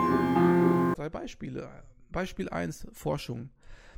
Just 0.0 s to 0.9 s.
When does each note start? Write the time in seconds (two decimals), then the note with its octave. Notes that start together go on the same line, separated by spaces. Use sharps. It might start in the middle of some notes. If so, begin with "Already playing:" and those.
Already playing: E2 F3 C6
0.10 C3
0.36 F3
0.62 C3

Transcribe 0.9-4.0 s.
drei Beispiele. Beispiel eins Forschung.